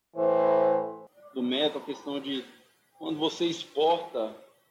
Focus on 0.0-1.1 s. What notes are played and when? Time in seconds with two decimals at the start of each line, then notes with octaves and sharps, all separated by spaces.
0.17 A2 E3 C5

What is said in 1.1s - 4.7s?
do meta, a questão de quando você exporta